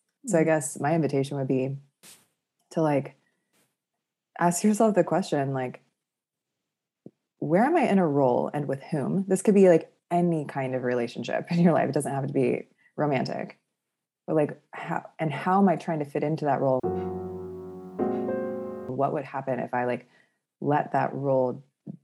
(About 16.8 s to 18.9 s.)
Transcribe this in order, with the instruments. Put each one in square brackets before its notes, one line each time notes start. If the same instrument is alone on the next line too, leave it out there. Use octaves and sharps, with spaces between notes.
[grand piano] F#2 F3 A#3 [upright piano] F#4
[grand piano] A#2 G#3 C4 [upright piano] F#4
[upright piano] C5